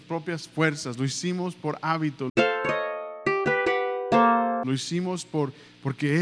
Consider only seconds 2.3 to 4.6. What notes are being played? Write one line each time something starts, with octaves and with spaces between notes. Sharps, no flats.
A4 C5 F5
C#5 D#5
G4
G4 B4
G4 B4 F#5
A#3 A4 C5